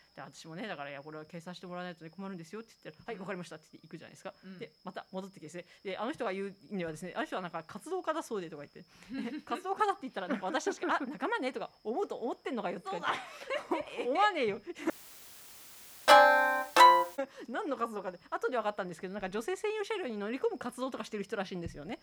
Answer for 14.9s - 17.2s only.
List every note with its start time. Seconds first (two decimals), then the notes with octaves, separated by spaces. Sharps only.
16.08 C4 D4 D5 G#5
16.76 F3 A4 B5